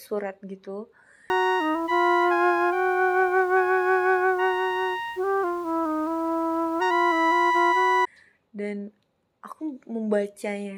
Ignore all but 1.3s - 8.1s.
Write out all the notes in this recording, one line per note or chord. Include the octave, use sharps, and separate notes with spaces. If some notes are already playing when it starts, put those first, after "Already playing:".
Already playing: F#4 A#5
D#4
E4
F4 B5
G#5
F#4 G5
G#5
A#5
F#4
G4
F4
E4
D#4
E4
F#4 A#5
F4 B5
E4
F4
F4
F#4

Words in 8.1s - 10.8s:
Dan aku membacanya